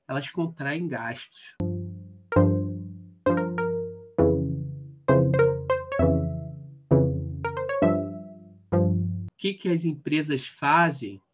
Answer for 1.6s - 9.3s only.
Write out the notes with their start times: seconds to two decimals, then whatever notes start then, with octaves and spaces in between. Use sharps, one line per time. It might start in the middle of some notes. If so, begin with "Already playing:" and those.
Already playing: G2 F3
2.32 A#4
2.36 G2 F3 C5
3.26 G2 F3 C5
3.37 A#4
3.58 A#4
4.18 F2 C#3 E3
5.08 F2 C#3 E3 C5
5.34 C5
5.39 A#4
5.70 C5
5.92 C#5
5.99 F2 C#3 E3 E5
6.91 F2 C#3 E3
7.44 A#4
7.57 C5
7.69 C#5
7.82 G2 F3 E5
8.72 G2 F3